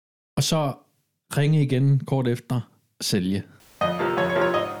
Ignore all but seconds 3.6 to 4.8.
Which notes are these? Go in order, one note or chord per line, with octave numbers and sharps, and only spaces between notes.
F2 D#5
C3 F3 A#3
F2 C#5
C#5
C3 F3 A#3
C#5
G#2 D#5